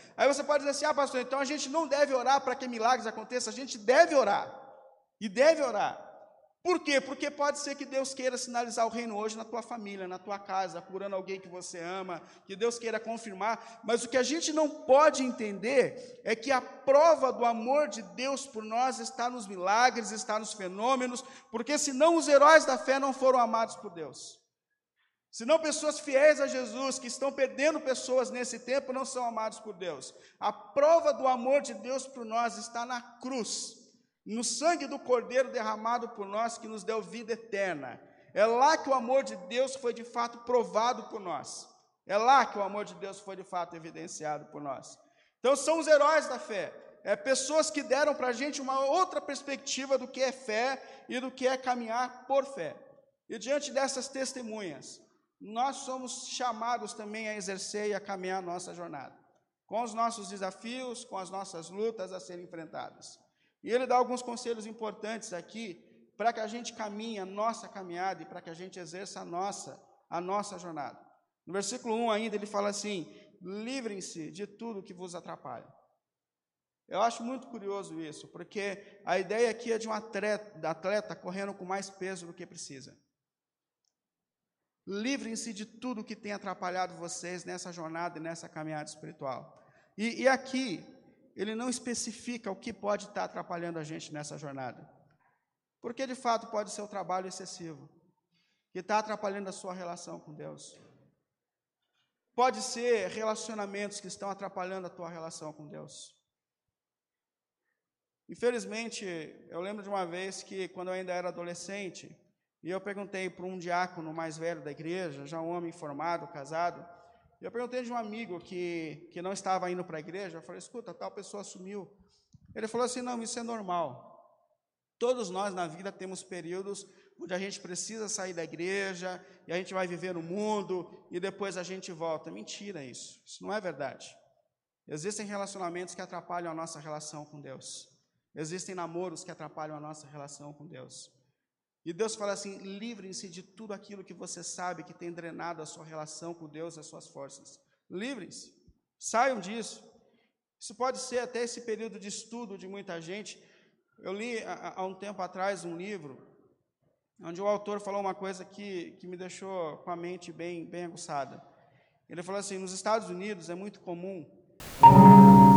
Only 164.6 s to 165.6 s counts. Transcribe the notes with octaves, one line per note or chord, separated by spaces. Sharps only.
B1 C#3 G3 A#5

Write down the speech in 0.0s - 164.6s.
Aí você pode dizer assim: ah, pastor, então a gente não deve orar para que milagres aconteçam, a gente deve orar. E deve orar. Por quê? Porque pode ser que Deus queira sinalizar o reino hoje na tua família, na tua casa, curando alguém que você ama, que Deus queira confirmar, mas o que a gente não pode entender é que a prova do amor de Deus por nós está nos milagres, está nos fenômenos, porque senão os heróis da fé não foram amados por Deus. Senão pessoas fiéis a Jesus, que estão perdendo pessoas nesse tempo, não são amados por Deus. A prova do amor de Deus por nós está na cruz no sangue do Cordeiro derramado por nós, que nos deu vida eterna. É lá que o amor de Deus foi de fato provado por nós. É lá que o amor de Deus foi de fato evidenciado por nós. Então, são os heróis da fé. É pessoas que deram para a gente uma outra perspectiva do que é fé e do que é caminhar por fé. E diante dessas testemunhas, nós somos chamados também a exercer e a caminhar a nossa jornada, com os nossos desafios, com as nossas lutas a serem enfrentadas. E ele dá alguns conselhos importantes aqui para que a gente caminhe a nossa caminhada e para que a gente exerça a nossa, a nossa jornada. No versículo 1 ainda ele fala assim: livrem-se de tudo que vos atrapalha. Eu acho muito curioso isso, porque a ideia aqui é de um atleta, atleta correndo com mais peso do que precisa. Livrem-se de tudo que tem atrapalhado vocês nessa jornada e nessa caminhada espiritual. E, e aqui, ele não especifica o que pode estar atrapalhando a gente nessa jornada. Porque de fato pode ser o trabalho excessivo, que está atrapalhando a sua relação com Deus. Pode ser relacionamentos que estão atrapalhando a tua relação com Deus. Infelizmente, eu lembro de uma vez que, quando eu ainda era adolescente, e eu perguntei para um diácono mais velho da igreja, já um homem formado, casado, eu perguntei de um amigo que, que não estava indo para a igreja, eu falei, escuta, tal pessoa sumiu. Ele falou assim, não, isso é normal. Todos nós na vida temos períodos onde a gente precisa sair da igreja, e a gente vai viver no mundo, e depois a gente volta. Mentira isso, isso não é verdade. Existem relacionamentos que atrapalham a nossa relação com Deus. Existem namoros que atrapalham a nossa relação com Deus. E Deus fala assim: livrem-se de tudo aquilo que você sabe que tem drenado a sua relação com Deus, as suas forças. Livrem-se, saiam disso. Isso pode ser até esse período de estudo de muita gente. Eu li há um tempo atrás um livro onde o autor falou uma coisa que, que me deixou com a mente bem, bem aguçada. Ele falou assim: nos Estados Unidos é muito comum